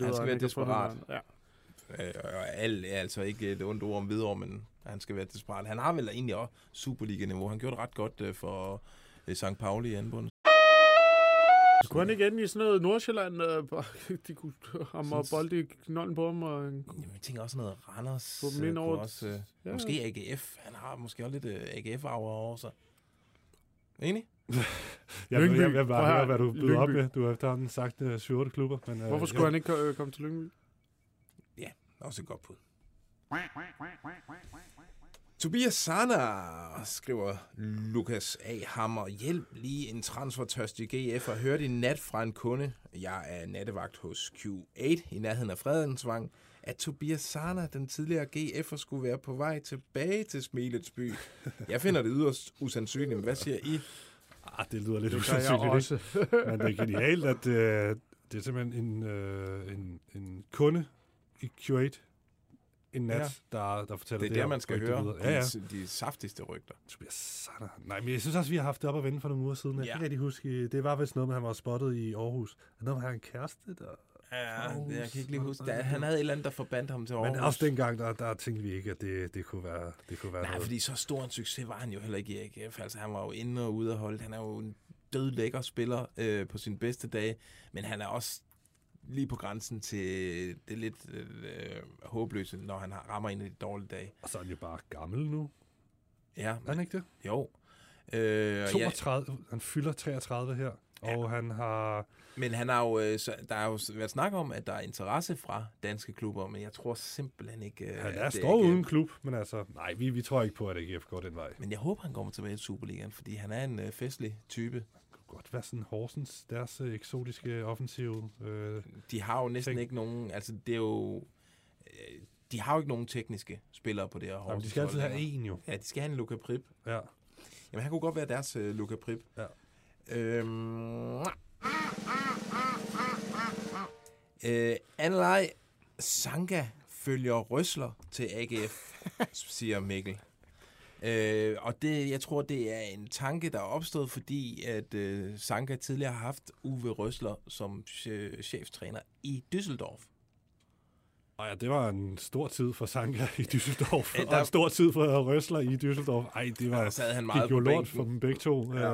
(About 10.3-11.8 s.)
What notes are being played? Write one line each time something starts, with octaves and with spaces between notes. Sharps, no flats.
D#5
E5
F#5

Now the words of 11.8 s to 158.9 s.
Så kunne han ikke ende i sådan noget Nordsjælland, øh, bare- de kunne ham og bolde i knolden på ham, og en Jamen, jeg tænker også noget Randers. Få dem ind øh, over kunne et- også, øh, ja. Måske AGF. Han har måske også lidt øh, AGF-arver over sig. Enig? Jeg, Lyngby. jeg, jeg, bare her. høre, hvad du byder op med. Du har efterhånden sagt uh, 7-8 klubber. Men, uh, Hvorfor skulle han ikke øh, komme til Lyngby? Ja, også et godt bud. Tobias Sana, skriver Lukas A. Hammer. Hjælp lige en transfertørstig GF og hørte i nat fra en kunde. Jeg er nattevagt hos Q8 i nærheden af Fredensvang, at Tobias Sana, den tidligere GF'er, skulle være på vej tilbage til Smiletsby. Jeg finder det yderst usandsynligt, men hvad siger I? Ah, det lyder lidt Det usandsynligt. ikke? også. Men det er genialt, at uh, det er simpelthen en, uh, en, en kunde i Q8 en nat, Ja. der, der fortæller Det det. er der, man skal høre videre. Ja, ja. de, de saftigste rygter. Tobias Sanner. Nej, men jeg synes også, vi har haft det op at vende for nogle uger siden. Jeg Ja. kan ikke rigtig huske. Det var vist noget med, han var spottet i Aarhus. Er noget med, han en kæreste, der... Ja, Aarhus. jeg kan ikke lige huske. Der, han havde et eller andet, der forbandt ham til Aarhus. Men også dengang, der, der tænkte vi ikke, at det, det kunne være, det kunne være Nej, noget. fordi så stor en succes var han jo heller ikke i AGF. Altså, han var jo inde og ude af holdet. Han er jo en død lækker spiller øh, på sine bedste dage, men han er også lige på grænsen til det lidt øh, håbløse, når han rammer en af de dårlige dage. Og så er han jo bare gammel nu. Ja, Er han ikke det? jo. Øh, og ja, 32, Han fylder 33 her. Og han har... men han har jo, øh, så, der har jo været snak om, at der er interesse fra danske klubber, men jeg tror simpelthen ikke... Øh, Han er står AGF. uden klub, men altså... Nej, vi, vi tror ikke på, at AGF går den vej. Men jeg håber, han kommer tilbage til Superligaen, fordi han er en øh, festlig type. Godt være sådan Horsens, deres øh, eksotiske offensiv. Øh, de har jo næsten Tænk. ikke nogen, altså det er jo, øh, de har jo ikke nogen tekniske spillere på det her jamen, Horsens de skal altid have en jo. Ja, de skal have en Luca Prip. Ja. Jamen, han kunne godt være deres uh, Luca Prip. Ja. Øhm, øh, Anlej Sanka følger Røsler til AGF, siger Mikkel. Øh, og det, jeg tror, det er en tanke, der er opstået, fordi at øh, Sanka tidligere har haft Uwe Røsler som øh, cheftræner i Düsseldorf. Og ja, det var en stor tid for Sanka i Düsseldorf, Ja, der- og en stor tid for Røsler i Düsseldorf. Ej, det var, sad han gik meget jo på lort for dem begge to, Ja.